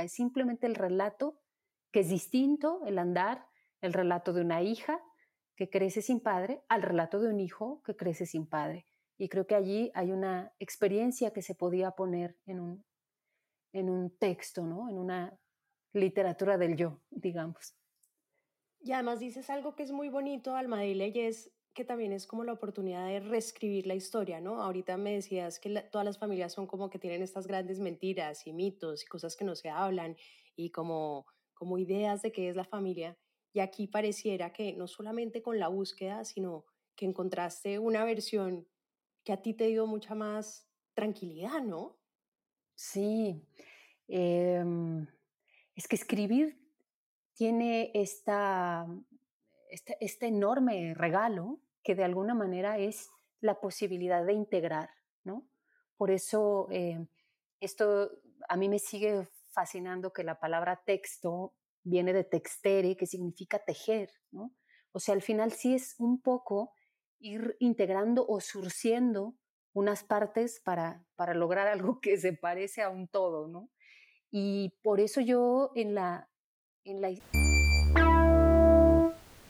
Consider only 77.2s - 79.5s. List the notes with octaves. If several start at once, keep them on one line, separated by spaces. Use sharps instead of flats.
D2 D7
E4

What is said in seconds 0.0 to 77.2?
es simplemente el relato que es distinto, el andar, el relato de una hija que crece sin padre al relato de un hijo que crece sin padre. Y creo que allí hay una experiencia que se podía poner en un, en un texto, ¿no? En una literatura del yo, digamos. Y además dices algo que es muy bonito, Almadile, y es que también es como la oportunidad de reescribir la historia, ¿no? Ahorita me decías que todas las familias son como que tienen estas grandes mentiras y mitos y cosas que no se hablan y como, como ideas de qué es la familia. Y aquí pareciera que no solamente con la búsqueda, sino que encontraste una versión que a ti te dio mucha más tranquilidad, ¿no? Sí. Em, es que escribir tiene esta, este, este, enorme regalo que de alguna manera es la posibilidad de integrar, ¿no? Por eso em, esto a mí me sigue fascinando que la palabra texto viene de textere, que significa tejer, ¿no? O sea, al final sí es un poco ir integrando o surciendo unas partes para, para lograr algo que se parece a un todo, ¿no? Y por eso yo en, la, en, la,